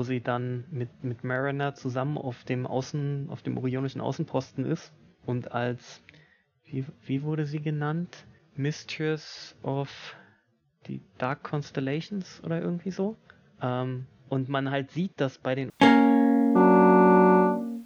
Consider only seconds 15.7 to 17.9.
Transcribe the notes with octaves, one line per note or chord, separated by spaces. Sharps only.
A#3 C#4
F#3 D4